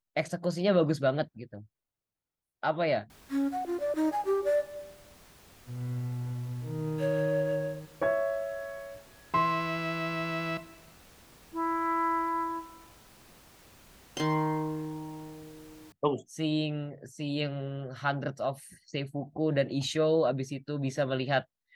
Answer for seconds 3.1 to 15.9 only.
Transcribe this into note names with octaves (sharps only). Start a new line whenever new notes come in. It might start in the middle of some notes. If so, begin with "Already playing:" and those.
C#4
F#5
F4
D5
D#4
G#5
G4
D5
B2
D#3
C#5
C#5 E5 G#6
E3 E5 C6
E4
D#3 C6